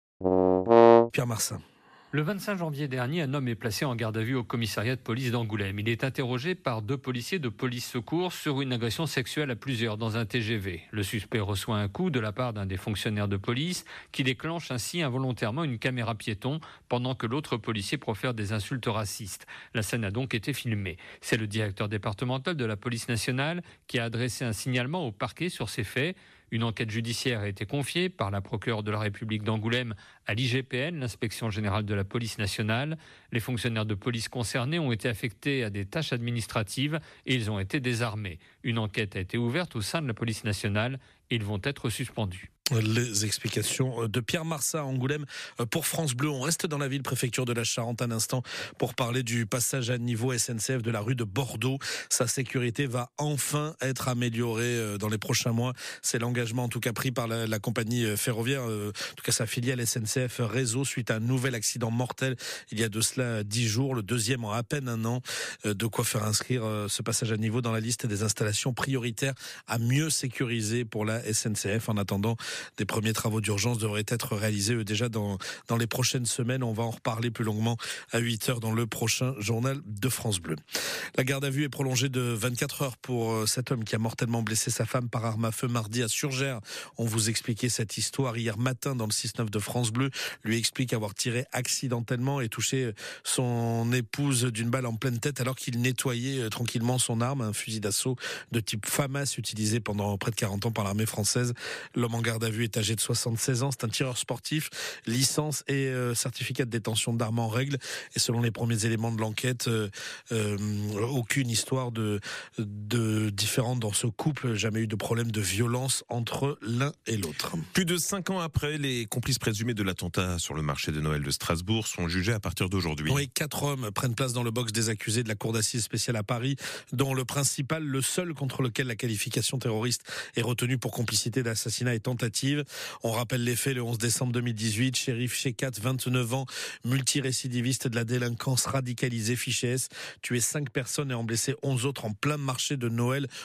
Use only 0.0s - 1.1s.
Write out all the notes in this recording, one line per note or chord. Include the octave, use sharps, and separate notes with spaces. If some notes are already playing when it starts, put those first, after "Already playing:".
F#2
A#2